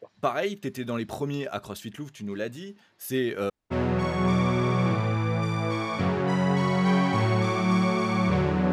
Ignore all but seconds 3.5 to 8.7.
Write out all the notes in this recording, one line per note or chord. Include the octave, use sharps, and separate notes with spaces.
E2 B2 F#3
C#6
D6
A2 E3
D6
C#6
F#2 C#3 F#3
B5
C#6
G5
A2 F#3 C#6
D6
C#6
C#6
E2 D3 F#3